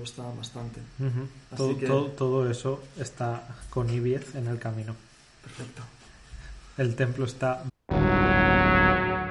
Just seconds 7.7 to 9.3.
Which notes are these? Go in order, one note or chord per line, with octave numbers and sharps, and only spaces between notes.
D1 G#1 G2 F#3